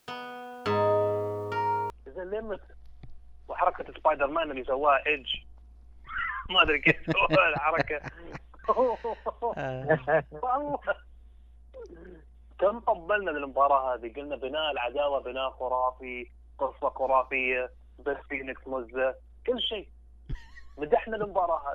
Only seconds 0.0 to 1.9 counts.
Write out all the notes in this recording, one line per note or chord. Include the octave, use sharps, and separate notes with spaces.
B3
G#2
A#4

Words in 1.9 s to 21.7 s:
زين لين متى؟ وحركة سبايدر مان اللي سواها ايدج ما أدري كيف سوى الحركة. والله. كم طبلنا للمباراه هذه؟ قلنا بناء العداوة بناء خرافي قصة خرافية. بس فينيكس مزه كل شيء. مدحنا المباراة